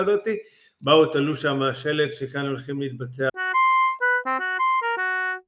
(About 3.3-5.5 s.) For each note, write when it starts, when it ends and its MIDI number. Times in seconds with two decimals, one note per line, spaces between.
3.37 3.49 66
3.54 3.91 84
4.01 4.17 71
4.26 4.36 60
4.39 4.57 66
4.59 4.81 84
4.82 4.96 70
4.97 5.34 66